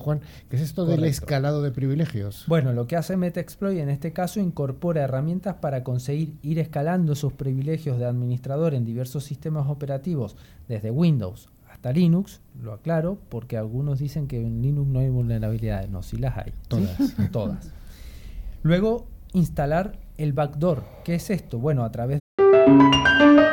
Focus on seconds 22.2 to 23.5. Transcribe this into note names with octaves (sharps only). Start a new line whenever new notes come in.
G4
E5
C#3
B5
F7
G6
D4
D#5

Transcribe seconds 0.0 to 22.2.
Juan, que es esto del escalado de privilegios. Bueno, lo que hace Metaexploit en este caso incorpora herramientas para conseguir ir escalando sus privilegios de administrador en diversos sistemas operativos, desde Windows hasta Linux, lo aclaro, porque algunos dicen que en Linux no hay vulnerabilidades, no, sí las hay. Todas. Todas. Luego, instalar el backdoor. ¿Qué es esto? Bueno, a través